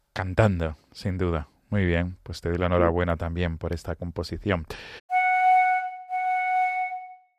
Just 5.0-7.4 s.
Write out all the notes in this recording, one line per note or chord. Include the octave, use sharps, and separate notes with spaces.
F#5
F#5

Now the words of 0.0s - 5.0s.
cantando, sin duda. Muy bien, pues te doy la enhorabuena también por esta composición.